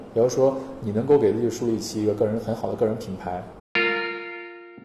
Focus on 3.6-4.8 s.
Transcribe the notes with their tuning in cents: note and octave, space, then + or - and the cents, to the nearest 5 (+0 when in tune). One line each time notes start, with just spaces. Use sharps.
F4 +0 A#4 -25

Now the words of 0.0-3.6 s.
比如说，你能够给自己树立起一个个人很好的个人品牌，